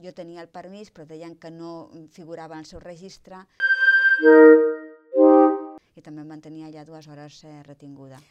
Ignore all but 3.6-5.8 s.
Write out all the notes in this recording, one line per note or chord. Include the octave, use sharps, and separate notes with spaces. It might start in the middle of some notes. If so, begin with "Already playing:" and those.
Already playing: G6
D#4 A#4
D#4 G4 C5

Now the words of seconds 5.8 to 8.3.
i també em van tenir allà dues hores eh, retinguda.